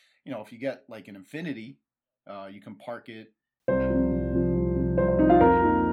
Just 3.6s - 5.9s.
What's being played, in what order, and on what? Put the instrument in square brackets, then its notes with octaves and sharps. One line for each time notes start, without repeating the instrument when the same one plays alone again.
[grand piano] C2 C5
C3 F3
C2
C3 F3
C2
C3 F3
C2 C5
C5
C3 F3 D#4 D#5
F4 F5
F2 A#4 A#5
F3 A#3 D#4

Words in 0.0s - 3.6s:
you know, if you get like an Infiniti, uh, you can park it